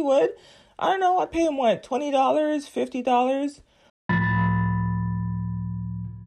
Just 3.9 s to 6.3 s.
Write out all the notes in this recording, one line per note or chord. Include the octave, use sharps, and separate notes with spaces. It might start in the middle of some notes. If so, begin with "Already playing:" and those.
C#2 A2 F3 B5 A6